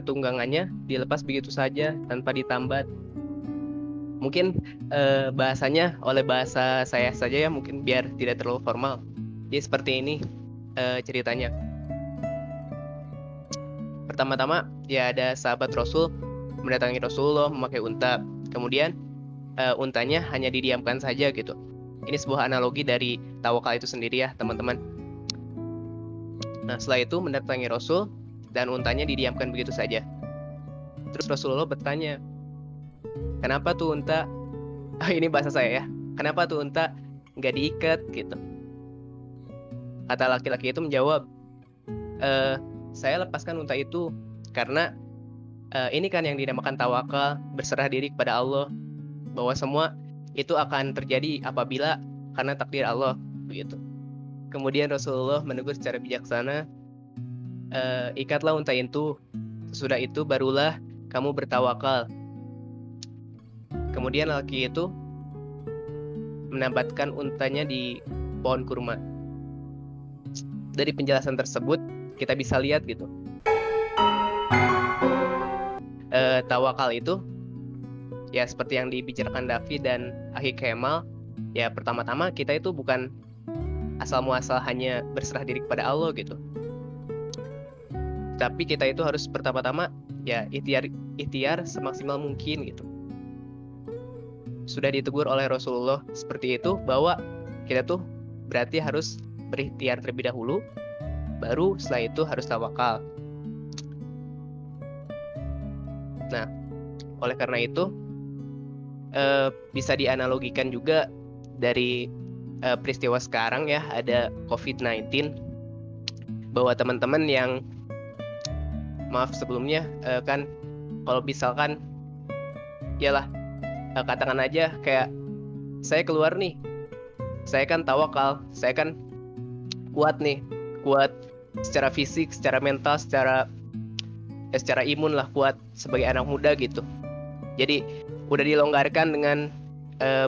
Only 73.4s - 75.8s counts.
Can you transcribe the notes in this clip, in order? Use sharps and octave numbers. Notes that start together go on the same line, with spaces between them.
A4 G#5
G#3 A#5 E6 F#7
B2 F#4 G#5 F#6 C7
C#6
F#3 C4 C5
G4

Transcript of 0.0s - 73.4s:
tunggangannya dilepas begitu saja tanpa ditambat. Mungkin eh, bahasanya oleh bahasa saya saja ya mungkin biar tidak terlalu formal. Jadi seperti ini eh, ceritanya. Pertama-tama ya ada sahabat Rasul mendatangi Rasulullah memakai unta. Kemudian eh, untanya hanya didiamkan saja gitu. Ini sebuah analogi dari tawakal itu sendiri ya teman-teman. Nah setelah itu mendatangi Rasul dan untanya didiamkan begitu saja. Terus Rasulullah bertanya, kenapa tuh unta? Ini bahasa saya ya. Kenapa tuh unta nggak diikat gitu? Kata laki-laki itu menjawab, e, saya lepaskan unta itu karena eh, ini kan yang dinamakan tawakal, berserah diri kepada Allah, bahwa semua itu akan terjadi apabila karena takdir Allah begitu. Kemudian Rasulullah menegur secara bijaksana, e, ikatlah unta itu, sesudah itu barulah kamu bertawakal. Kemudian laki itu menambatkan untanya di pohon kurma. Dari penjelasan tersebut kita bisa lihat gitu,